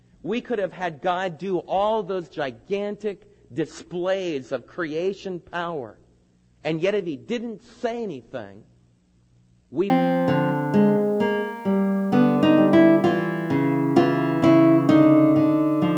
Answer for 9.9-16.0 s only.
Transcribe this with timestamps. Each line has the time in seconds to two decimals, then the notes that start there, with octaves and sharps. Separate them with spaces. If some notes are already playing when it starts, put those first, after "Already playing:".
Already playing: F3 C4
10.28 D3
10.74 G#3
11.20 A#3
11.65 G3
12.12 D3 B3
12.43 D#4
12.58 G3
12.73 E4
13.04 E3 F4
13.50 C#3
13.96 E3 F4
14.42 C#3 E4
14.89 D3 D#4
15.36 D3
15.82 F3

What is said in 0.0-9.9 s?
We could have had God do all those gigantic displays of creation power. And yet if he didn't say anything, we